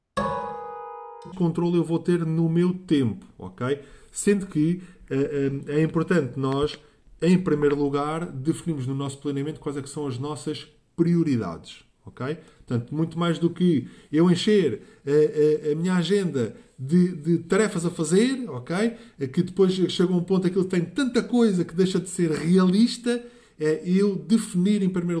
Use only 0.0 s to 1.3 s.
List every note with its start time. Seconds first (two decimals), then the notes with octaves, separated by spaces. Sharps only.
0.17 G#4 A#4 B4 C#5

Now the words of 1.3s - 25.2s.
controle eu vou ter no meu tempo. ok? Sendo que é importante nós em primeiro lugar, definimos no nosso planeamento quais é que são as nossas prioridades. Ok? Portanto, muito mais do que eu encher a, a, a minha agenda de, de, tarefas a fazer, ok? É que depois chega um ponto aquilo tem tanta coisa que deixa de ser realista, é eu definir em primeiro